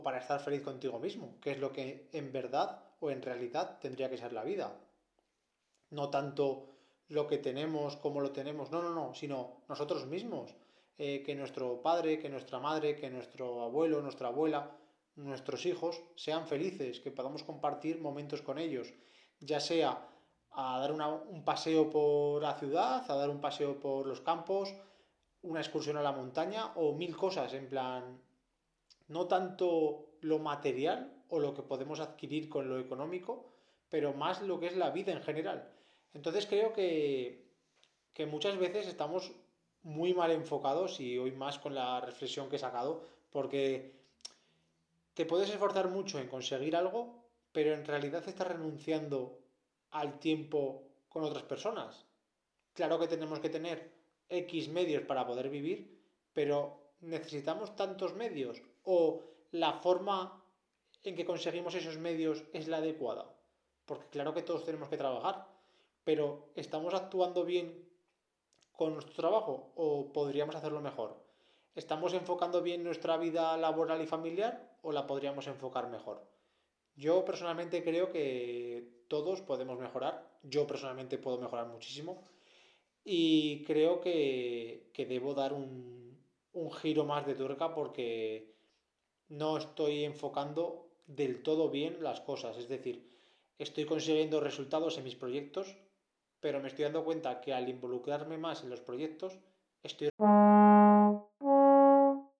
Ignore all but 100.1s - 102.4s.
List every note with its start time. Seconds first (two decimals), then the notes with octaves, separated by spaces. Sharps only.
100.21 G#3
101.43 C#4